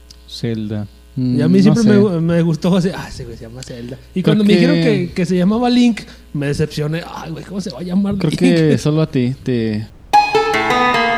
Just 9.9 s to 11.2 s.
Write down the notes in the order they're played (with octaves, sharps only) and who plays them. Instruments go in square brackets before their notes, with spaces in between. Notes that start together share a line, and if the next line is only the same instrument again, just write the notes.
[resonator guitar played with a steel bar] G#5
A4
A2
B3
A#3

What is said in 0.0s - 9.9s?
Zelda. Y a mí Mm, siempre no sé. me, me gustó así, ah, ese güey se llama Zelda. Y Creo cuando me que- dijeron que, que se llamaba Link, me decepcioné. Ay, güey, ¿cómo se va a llamar Creo Link? que solo a ti te...